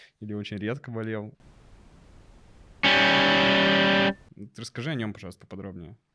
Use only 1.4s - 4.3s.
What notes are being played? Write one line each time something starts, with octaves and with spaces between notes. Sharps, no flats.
G3 C#4